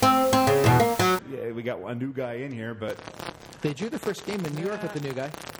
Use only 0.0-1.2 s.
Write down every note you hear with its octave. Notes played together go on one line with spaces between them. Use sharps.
C4
C4
C#3
E2 B2
A#3
F#3